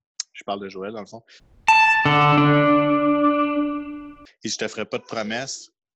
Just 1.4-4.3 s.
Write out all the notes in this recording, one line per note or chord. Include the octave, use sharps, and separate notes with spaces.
A5
D3
D4